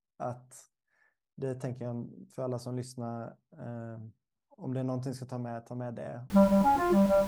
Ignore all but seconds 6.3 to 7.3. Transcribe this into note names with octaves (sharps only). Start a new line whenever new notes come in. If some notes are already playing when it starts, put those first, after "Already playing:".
G3
G3
C#4
F4
G3
G3